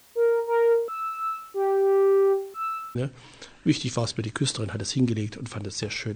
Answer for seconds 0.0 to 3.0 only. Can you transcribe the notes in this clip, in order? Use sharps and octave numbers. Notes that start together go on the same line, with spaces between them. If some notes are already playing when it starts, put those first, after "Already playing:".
A#4
A#4
E6
G4
E6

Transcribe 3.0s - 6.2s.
Ne? Wichtig war es mir, die Küsterin hat es hingelegt und fand es sehr schön.